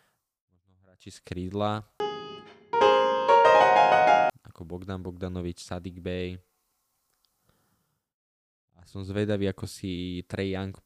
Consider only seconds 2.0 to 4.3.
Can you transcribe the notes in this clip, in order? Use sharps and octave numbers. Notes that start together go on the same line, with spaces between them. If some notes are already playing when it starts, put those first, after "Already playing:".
Already playing: G#4
A#4
G#4 C5
A#4 C#5
C5 D#5
G#5
D#5 F#5
F5 G#5
D#5 F#5
F5 G#5